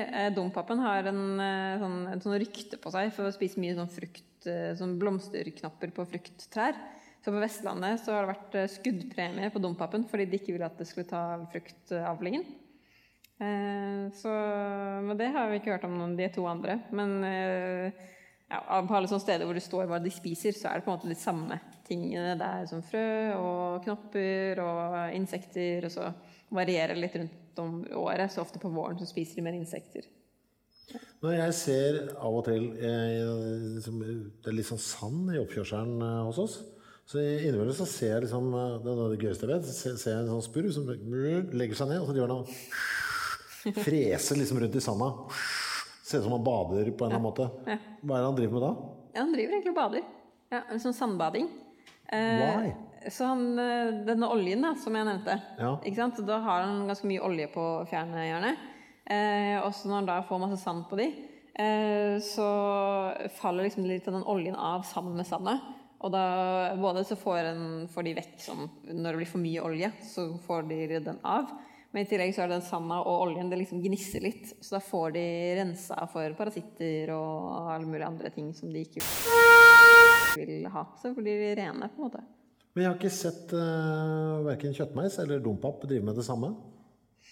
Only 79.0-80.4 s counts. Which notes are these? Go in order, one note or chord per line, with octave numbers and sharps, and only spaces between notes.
A#4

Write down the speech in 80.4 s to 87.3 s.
vil ha. Så blir de rene, på en måte. Men jeg har ikke sett uh, verken kjøttmeis eller dompap drive med det samme.